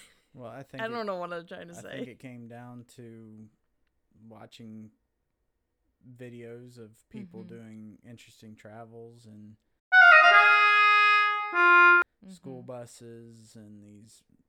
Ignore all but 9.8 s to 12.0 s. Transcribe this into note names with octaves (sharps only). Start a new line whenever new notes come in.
F#5
F5
D#5
F5
G#4
F4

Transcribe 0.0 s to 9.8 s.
Well, I think I don't know what I'm trying to I say. I think it came down to watching videos of people Mhm. doing interesting travels and